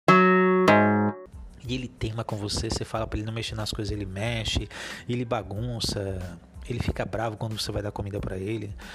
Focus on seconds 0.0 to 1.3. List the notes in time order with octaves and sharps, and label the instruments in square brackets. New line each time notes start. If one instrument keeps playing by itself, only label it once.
[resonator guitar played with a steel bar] F#3
G#2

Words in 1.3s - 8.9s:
e ele teima com você, você fala para ele não mexer nas coisas, ele mexe, ele bagunça, ele fica bravo quando você vai dar comida para ele,